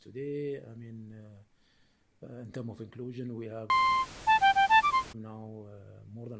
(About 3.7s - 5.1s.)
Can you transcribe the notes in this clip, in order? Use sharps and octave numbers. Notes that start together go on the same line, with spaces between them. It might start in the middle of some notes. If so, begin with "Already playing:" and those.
Already playing: C6
A5
G5
G5
A5
D6
C6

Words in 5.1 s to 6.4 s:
now uh, more than